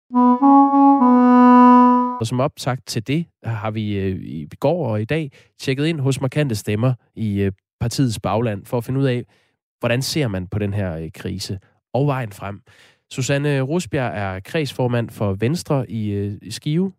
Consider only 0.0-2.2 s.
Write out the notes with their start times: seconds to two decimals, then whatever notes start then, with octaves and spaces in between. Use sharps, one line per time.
0.13 B3
0.42 C#4
0.71 C#4
1.01 B3